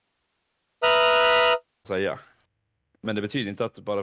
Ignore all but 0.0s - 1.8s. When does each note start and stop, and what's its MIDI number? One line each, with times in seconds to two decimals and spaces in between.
0.83 1.53 71
0.83 1.53 76
0.83 1.53 82
0.83 1.53 87
0.83 1.53 89
0.83 1.53 90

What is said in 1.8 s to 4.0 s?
säga. Men det betyder inte att bara